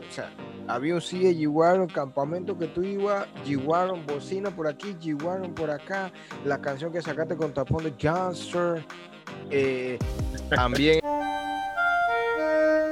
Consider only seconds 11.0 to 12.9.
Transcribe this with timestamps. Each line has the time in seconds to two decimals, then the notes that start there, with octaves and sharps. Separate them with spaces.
11.03 D4
11.20 G5
11.76 F5
12.08 A#4
12.36 D#4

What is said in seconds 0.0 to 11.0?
o sea, había un de G-Waron, campamento que tú ibas, G-Waron, bocina por aquí, G-Waron por acá, la canción que sacaste con tapón de Johnster, eh, también